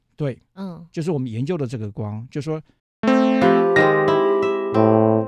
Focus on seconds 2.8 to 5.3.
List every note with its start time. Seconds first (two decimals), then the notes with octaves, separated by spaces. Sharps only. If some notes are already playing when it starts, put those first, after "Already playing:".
3.03 A3 C4
3.41 F3 G4 B4
3.76 D#3 G#3 C4 A#6
4.08 E4
4.42 E5
4.74 A2 C4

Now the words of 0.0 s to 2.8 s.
对，嗯，就是我们研究的这个光，就说